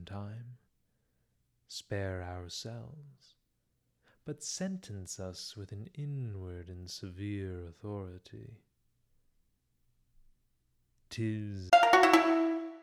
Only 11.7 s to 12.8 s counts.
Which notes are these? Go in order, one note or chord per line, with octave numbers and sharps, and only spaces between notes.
F5
A#4
F#4
E4
E4